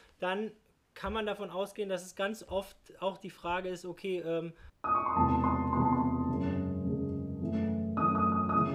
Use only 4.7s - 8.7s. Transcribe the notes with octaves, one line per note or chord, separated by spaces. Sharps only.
D#6
C#6
C6
E1 E2 C3 A5
C6
E1 E2 C3 C6
A5
C6
F#2 C#3 G#3
F#2 C#3 G#3
F#2 E3 A3
F#2 E3 A3 D#6
D#6
D#6
D#6
C#3 E3